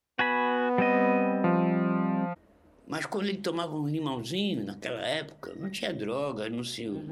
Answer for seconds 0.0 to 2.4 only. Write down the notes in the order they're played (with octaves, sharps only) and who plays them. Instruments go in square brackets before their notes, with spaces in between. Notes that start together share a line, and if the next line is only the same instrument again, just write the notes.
[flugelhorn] B3 [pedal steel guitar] F#4 G#5 B5
[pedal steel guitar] G3 C4 D#5
[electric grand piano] F3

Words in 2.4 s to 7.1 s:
Mas quando ele tomava um limãozinho, naquela época, não tinha droga, não se uhum.